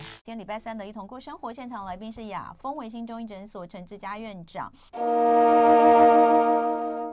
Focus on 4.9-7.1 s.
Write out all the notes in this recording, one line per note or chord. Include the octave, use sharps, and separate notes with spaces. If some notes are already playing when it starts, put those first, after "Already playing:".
A#3 D#4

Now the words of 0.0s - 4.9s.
今天礼拜三的一同过生活现场来宾是雅枫维新中医诊所陈志佳院长，